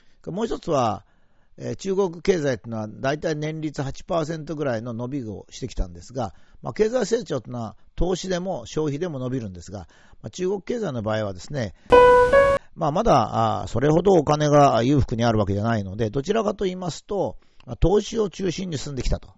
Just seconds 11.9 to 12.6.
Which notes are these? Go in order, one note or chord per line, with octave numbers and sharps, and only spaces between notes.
B4
C#5